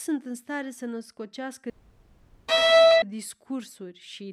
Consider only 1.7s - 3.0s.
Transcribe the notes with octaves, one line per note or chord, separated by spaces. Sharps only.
E5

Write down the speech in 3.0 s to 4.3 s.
discursuri și